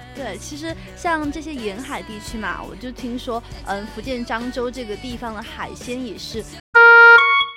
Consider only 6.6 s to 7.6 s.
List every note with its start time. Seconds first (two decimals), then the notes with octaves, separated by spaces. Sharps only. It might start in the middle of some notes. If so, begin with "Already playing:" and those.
6.75 A#4
7.18 C#6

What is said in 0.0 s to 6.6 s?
对，其实像这些沿海地区嘛，我就听说，嗯，福建漳州这个地方的海鲜也是